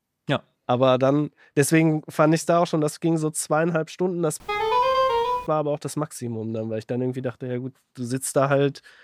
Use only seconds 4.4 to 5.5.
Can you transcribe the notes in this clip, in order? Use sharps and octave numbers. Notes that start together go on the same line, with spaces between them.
G#4
A4
B4
C5
C5
A#4
B4